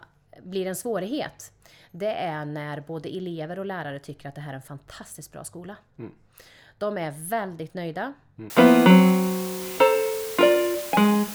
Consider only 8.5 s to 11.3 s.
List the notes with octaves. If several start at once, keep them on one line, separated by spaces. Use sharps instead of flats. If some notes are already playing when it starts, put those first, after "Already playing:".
F3 A#3 B3 E4
F#3 C4
A4 C5 A#5
F4 A#4 D5
G#3 G#5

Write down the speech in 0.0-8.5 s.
eh, blir en svårighet, det är när både elever och lärare tycker att det här är en fantastiskt bra skola. De är väldigt nöjda.